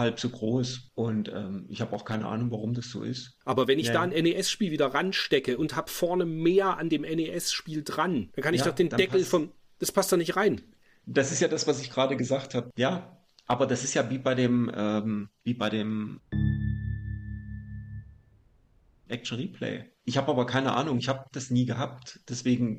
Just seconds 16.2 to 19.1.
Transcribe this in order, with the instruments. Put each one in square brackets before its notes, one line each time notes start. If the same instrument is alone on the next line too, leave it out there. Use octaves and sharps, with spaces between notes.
[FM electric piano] C#2 G#2 A6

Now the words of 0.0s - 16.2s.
halb so groß. Und ähm, ich habe auch keine Ahnung, warum das so ist. Aber wenn ich ja. da ein NES-Spiel wieder ranstecke und habe vorne mehr an dem NES-Spiel dran, dann kann ich ja, doch den Deckel vom. Das passt doch nicht rein. Das ist ja das, was ich gerade gesagt habe. Ja, aber das ist ja wie bei dem, ähm, wie bei dem